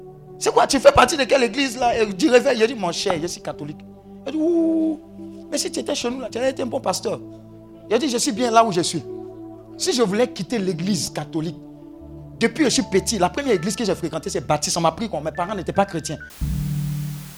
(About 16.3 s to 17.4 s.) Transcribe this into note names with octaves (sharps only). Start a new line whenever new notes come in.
D3 F#3